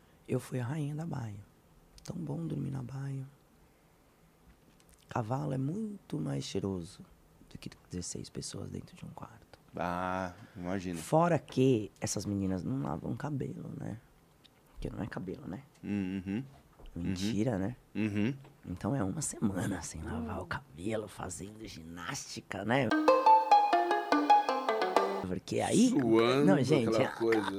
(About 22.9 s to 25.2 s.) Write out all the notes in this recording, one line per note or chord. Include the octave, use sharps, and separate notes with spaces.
D#4
C5
A5
G#5
F4
G#4
D4
G#5
C4
A3
F#3
G3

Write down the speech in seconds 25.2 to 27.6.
Porque aí. Suando, não, gente, aquela é aquela coisa.